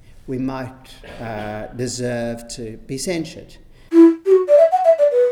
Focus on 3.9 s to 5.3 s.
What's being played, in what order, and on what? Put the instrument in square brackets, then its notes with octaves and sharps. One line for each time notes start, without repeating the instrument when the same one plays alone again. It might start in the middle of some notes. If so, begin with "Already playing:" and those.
[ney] E4
G4
F#4
D5
E5
F#5
E5
D5
B4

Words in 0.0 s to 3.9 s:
We might uh, deserve to be censured.